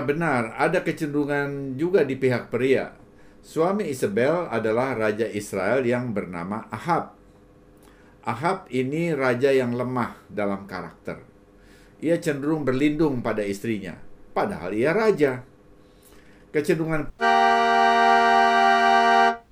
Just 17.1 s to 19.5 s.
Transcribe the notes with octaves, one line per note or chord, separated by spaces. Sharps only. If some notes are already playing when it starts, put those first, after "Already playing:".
A#3 G4 A#4 G5 F#6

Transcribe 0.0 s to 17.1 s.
benar, ada kecenderungan juga di pihak pria. Suami Isabel adalah raja Israel yang bernama Ahab. Ahab ini raja yang lemah dalam karakter. Ia cenderung berlindung pada istrinya, padahal ia raja. Kecenderungan